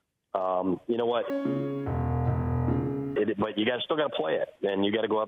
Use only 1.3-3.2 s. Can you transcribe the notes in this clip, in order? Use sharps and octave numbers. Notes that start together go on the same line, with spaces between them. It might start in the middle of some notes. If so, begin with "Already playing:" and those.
Already playing: C#4 C#5
C#3
E1
E1
C#3